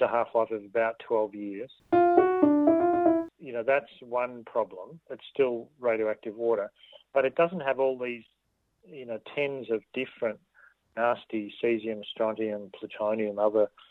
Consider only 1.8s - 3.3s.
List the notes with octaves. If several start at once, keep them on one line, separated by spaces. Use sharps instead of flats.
F4
F#4
D4
E4
F4
F4
E4